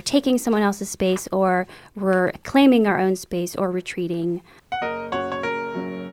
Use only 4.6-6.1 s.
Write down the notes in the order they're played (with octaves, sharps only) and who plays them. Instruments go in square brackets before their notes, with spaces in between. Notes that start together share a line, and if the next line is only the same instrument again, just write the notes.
[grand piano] F#5
[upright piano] F#1 [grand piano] A#4 D#5
[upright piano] F#2 F#3 C#4 [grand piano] C#5 F#5
[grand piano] C#5
[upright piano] F#1 [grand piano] A#4
[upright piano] F#2 F#3 C#4